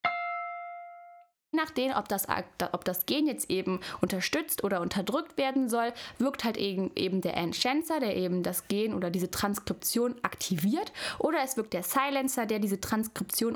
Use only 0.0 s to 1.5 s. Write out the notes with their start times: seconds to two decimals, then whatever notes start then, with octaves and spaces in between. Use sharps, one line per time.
0.05 F5 E6